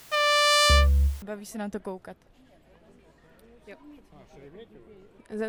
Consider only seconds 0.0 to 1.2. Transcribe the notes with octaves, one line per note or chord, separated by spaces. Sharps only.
D5
C#2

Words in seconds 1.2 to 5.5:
baví se na to koukat. Jo. Za